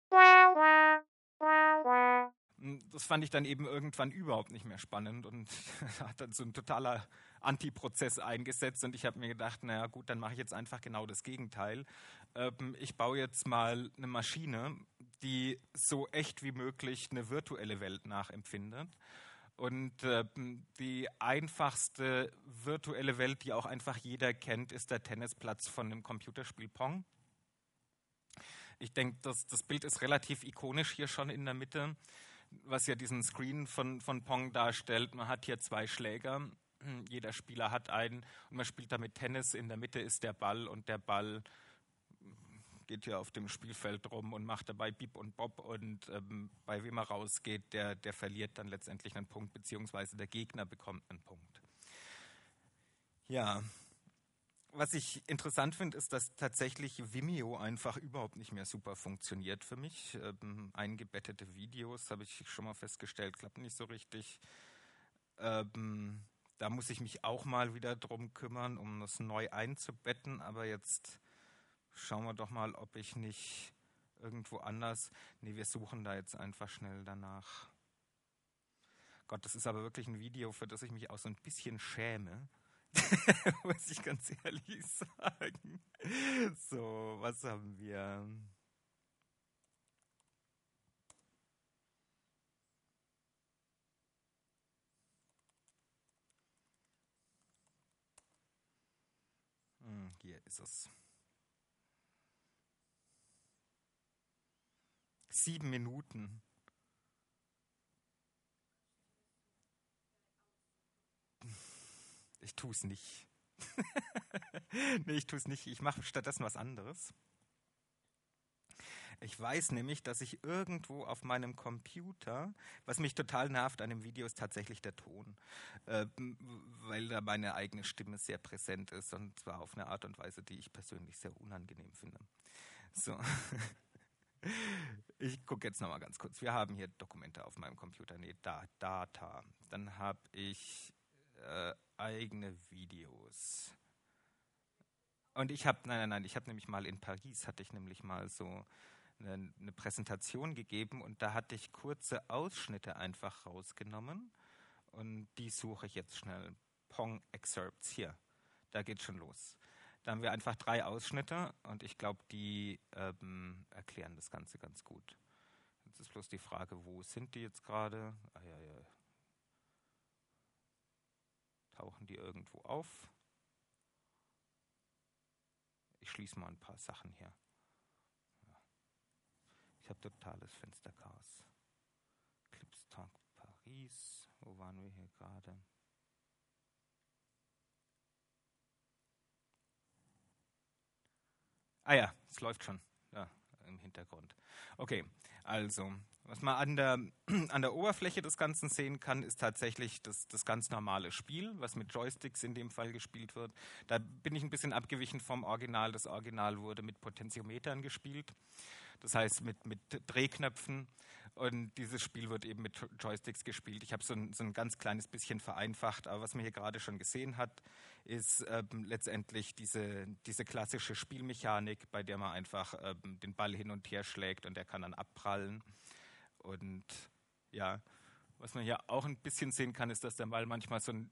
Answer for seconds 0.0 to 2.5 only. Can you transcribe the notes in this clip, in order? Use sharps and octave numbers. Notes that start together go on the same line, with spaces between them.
F#4
D#4
D#4
B3